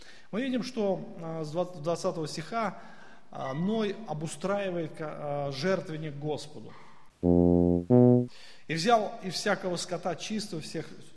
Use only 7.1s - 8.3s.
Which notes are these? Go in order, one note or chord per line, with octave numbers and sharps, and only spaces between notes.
F2
B2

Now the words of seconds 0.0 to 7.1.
Мы видим, что а, с 20 стиха а, Ной обустраивает жертвенник Господу.